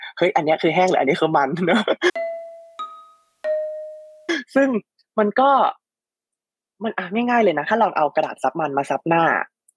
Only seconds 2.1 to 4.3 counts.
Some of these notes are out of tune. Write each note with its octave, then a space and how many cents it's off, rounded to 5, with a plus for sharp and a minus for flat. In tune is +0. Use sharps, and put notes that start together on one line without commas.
E5 +20
D#6 +20
D#5 -15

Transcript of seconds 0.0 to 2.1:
เฮ้ยอันนี้คือแห้งหรืออันนี้คือมันเนอะ